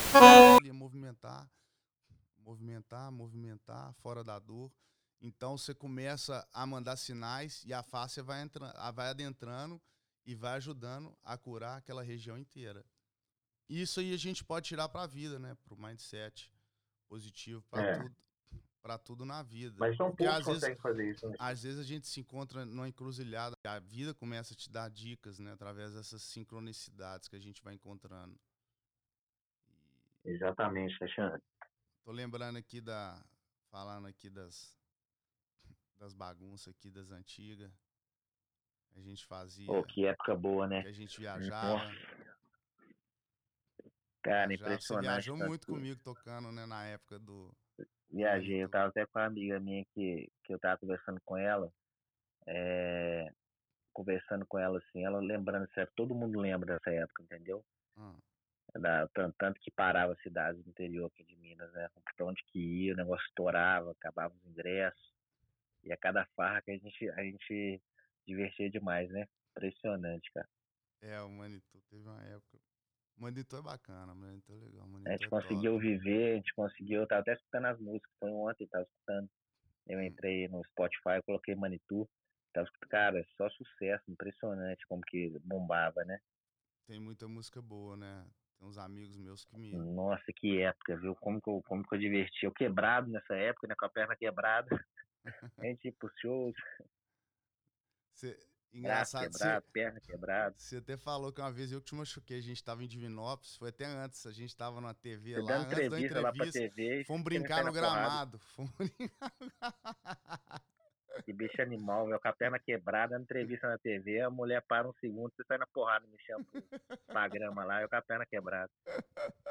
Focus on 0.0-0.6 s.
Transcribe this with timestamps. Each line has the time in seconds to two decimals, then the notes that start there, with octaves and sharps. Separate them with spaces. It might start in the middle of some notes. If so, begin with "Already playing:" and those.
0.14 C#4
0.20 B3